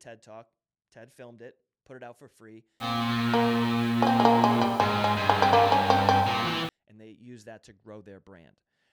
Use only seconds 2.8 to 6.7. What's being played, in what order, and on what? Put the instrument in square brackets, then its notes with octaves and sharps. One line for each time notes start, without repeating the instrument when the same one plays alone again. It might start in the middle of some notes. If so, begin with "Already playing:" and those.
Already playing: [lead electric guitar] A#2 [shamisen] C4
[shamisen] A#3
C#4
C4
G#3
A#3
G#3
G3
[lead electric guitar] G#2 [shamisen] G#3
[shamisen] G#3
[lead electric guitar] G2
[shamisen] G#3
C4
[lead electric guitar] G2 [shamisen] A#3
[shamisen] C#4
C4
C4
[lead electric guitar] A#2
E3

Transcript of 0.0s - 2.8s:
TED Talk, TED filmed it, put it out for free,